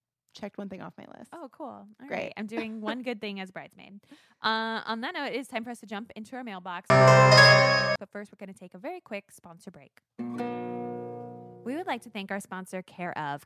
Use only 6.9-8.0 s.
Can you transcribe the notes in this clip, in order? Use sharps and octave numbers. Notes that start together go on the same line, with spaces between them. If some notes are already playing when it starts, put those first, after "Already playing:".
Already playing: C3 G3
C5
D#5
C#5